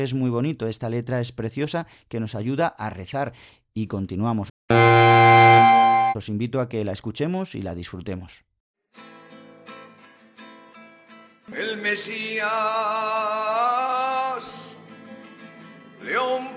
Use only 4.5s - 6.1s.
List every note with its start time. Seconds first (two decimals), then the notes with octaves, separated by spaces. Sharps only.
4.70 A#2 G5 C6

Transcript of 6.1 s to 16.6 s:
Os invito a que la escuchemos y la disfrutemos. El Mesías, león